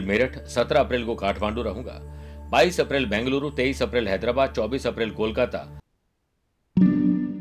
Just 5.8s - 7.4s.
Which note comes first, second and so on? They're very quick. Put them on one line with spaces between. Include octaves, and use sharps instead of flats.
F#3 D4 B3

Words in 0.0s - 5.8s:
मेरठ 17 अप्रैल को काठमांडू रहूँगा 22 अप्रैल बेंगलुरु 23 अप्रैल हैदराबाद 24 अप्रैल कोलकाता